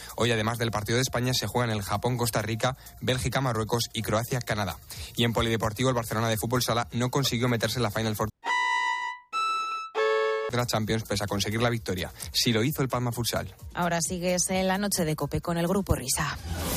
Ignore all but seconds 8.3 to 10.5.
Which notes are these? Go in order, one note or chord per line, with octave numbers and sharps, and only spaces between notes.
A#5 B5
E6
A4 C#5